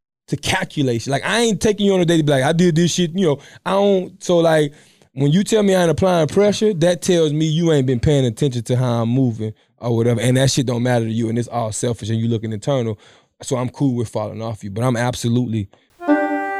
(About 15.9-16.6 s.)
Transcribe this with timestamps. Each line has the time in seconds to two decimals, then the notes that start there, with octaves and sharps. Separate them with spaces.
16.01 F4
16.08 D4 G4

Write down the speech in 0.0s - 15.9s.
to calculation. Like, I ain't taking you on a date to be like, I did this shit, you know. I don't so like when you tell me I ain't applying pressure, that tells me you ain't been paying attention to how I'm moving or whatever. And that shit don't matter to you and it's all selfish and you looking internal. So I'm cool with falling off you. But I'm absolutely